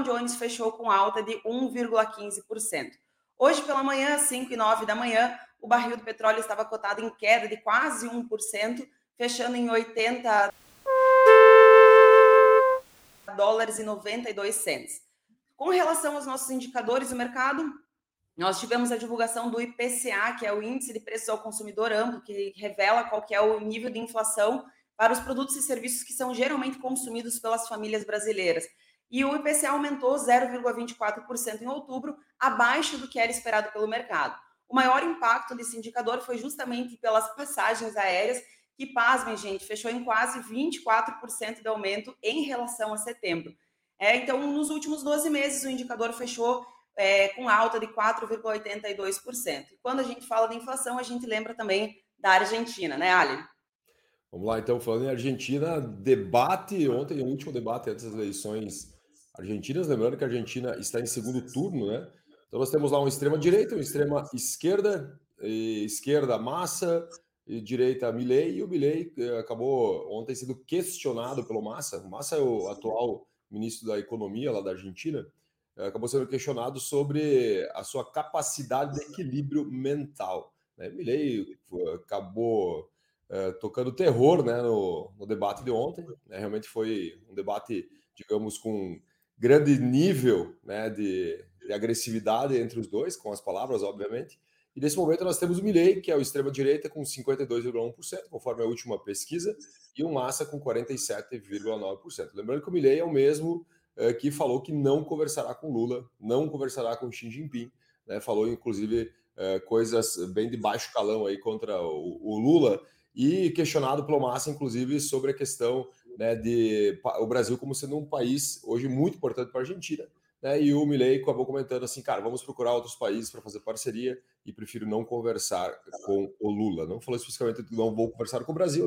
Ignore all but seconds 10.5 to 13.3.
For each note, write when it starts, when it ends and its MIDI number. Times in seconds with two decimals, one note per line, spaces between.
10.88 12.75 72
11.26 12.58 69